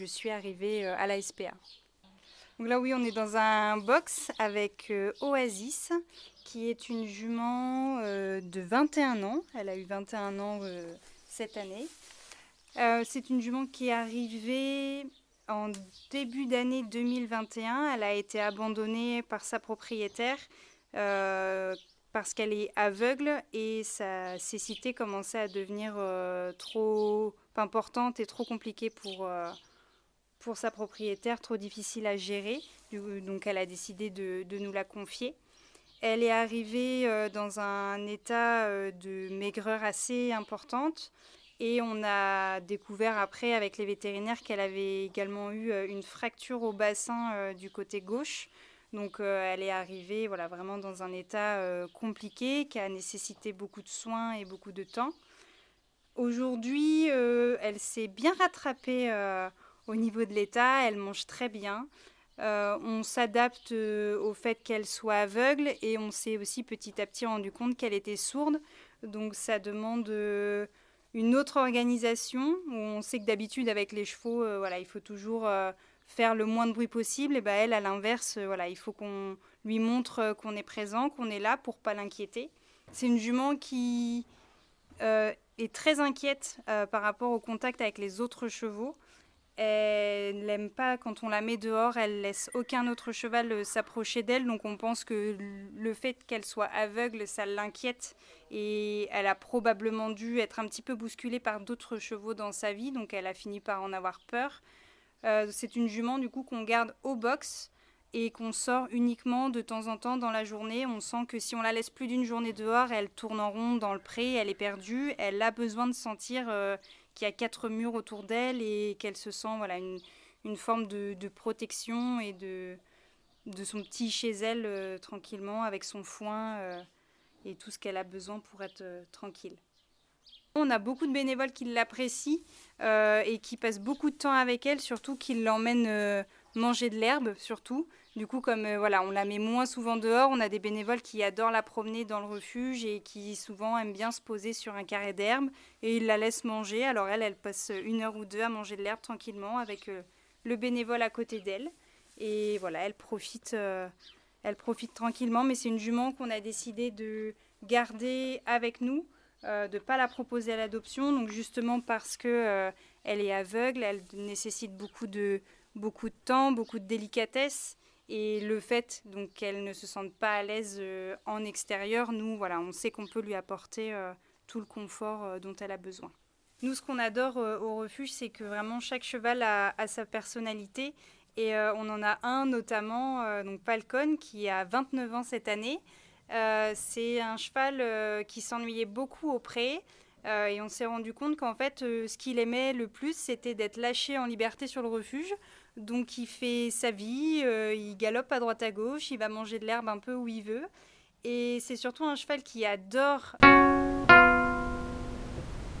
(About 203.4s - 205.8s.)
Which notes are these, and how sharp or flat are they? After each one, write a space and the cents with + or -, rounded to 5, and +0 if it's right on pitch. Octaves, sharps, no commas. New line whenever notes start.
C#4 +0 F#4 +0
B3 +10 F4 +0